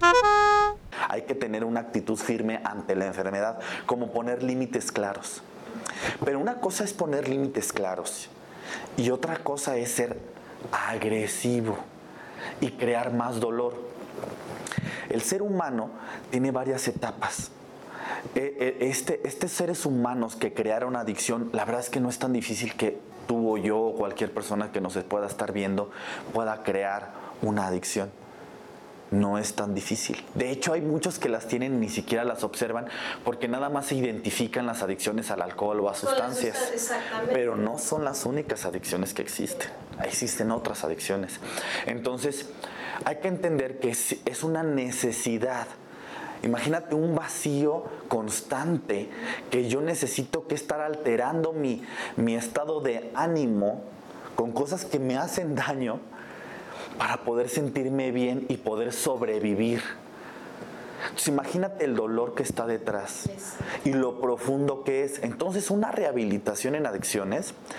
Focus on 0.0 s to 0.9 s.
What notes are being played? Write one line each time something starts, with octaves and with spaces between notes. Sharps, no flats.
F4
B4
G#4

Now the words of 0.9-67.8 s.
Hay que tener una actitud firme ante la enfermedad, como poner límites claros. Pero una cosa es poner límites claros y otra cosa es ser agresivo y crear más dolor. El ser humano tiene varias etapas. E, e, este, estos seres humanos que crearon adicción, la verdad es que no es tan difícil que tú o yo o cualquier persona que nos pueda estar viendo pueda crear una adicción no es tan difícil. De hecho, hay muchos que las tienen y ni siquiera las observan porque nada más se identifican las adicciones al alcohol o a sustancias. Pero no son las únicas adicciones que existen. Existen otras adicciones. Entonces, hay que entender que es una necesidad. Imagínate un vacío constante que yo necesito que estar alterando mi, mi estado de ánimo con cosas que me hacen daño para poder sentirme bien y poder sobrevivir. Entonces imagínate el dolor que está detrás y lo profundo que es. Entonces una rehabilitación en adicciones,